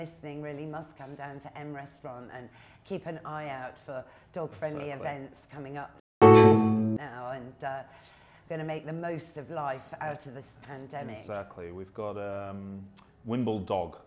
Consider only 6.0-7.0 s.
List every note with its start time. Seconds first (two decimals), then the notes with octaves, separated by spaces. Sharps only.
6.22 A2 F#4 A4
6.43 A2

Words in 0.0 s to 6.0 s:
listening really must come down to M Restaurant and keep an eye out for dog-friendly Exactly. events coming up